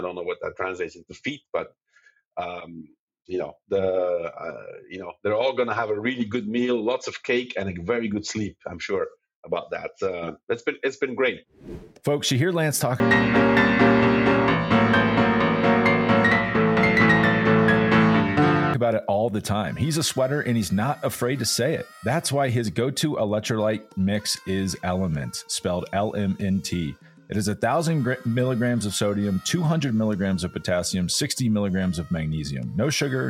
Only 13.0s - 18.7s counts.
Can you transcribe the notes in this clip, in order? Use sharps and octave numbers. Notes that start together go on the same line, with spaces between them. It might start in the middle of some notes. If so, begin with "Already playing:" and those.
Already playing: A#2 G3 A#3 C#4
C2 A#6
A#2 G3 A#3 C#4
C2 A6
A#2 G3 A#3 C#4
C2
A#2 G3 A#3 C#4
A1
A2 F#3 A#3
A1 G6
A2 F#3 A#3
A1
A2 F#3 A#3
A1 C7
A2 F#3 A#3
A#6
B1 B6
A2 E3 A3
B1
C7
A2 E3 A3 B6
A#6
B1 A6
A2 E3 A3
B1 G#6
A2 E3 A3
G2
D3 F3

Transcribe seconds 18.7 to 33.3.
about it all the time. He's a sweater and he's not afraid to say it. That's why his go-to electrolyte mix is Element, spelled L-M-N-T. It is a thousand milligrams of sodium, 200 milligrams of potassium, 60 milligrams of magnesium. No sugar,